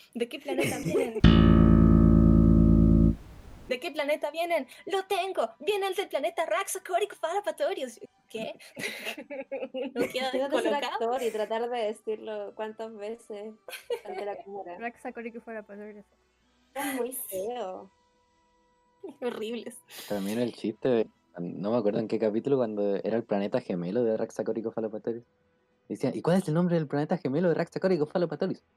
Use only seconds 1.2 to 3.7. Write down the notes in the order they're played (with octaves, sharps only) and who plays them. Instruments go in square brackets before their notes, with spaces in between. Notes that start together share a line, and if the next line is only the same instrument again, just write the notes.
[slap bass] A1 F2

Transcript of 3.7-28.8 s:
¿De qué planeta vienen? ¡Lo tengo! ¡Viene el del planeta Raxacoricophalapatorius! ¿Qué? no queda ser actor y tratar de decirlo cuántas veces ante la cámara. Raxacoricophalapatorius. Es muy feo. Horribles. También el chiste no me acuerdo en qué capítulo, cuando era el planeta gemelo de Raxacórico Falopatoris. Decía, ¿y cuál es el nombre del planeta gemelo de Raxacórico Falopatoris?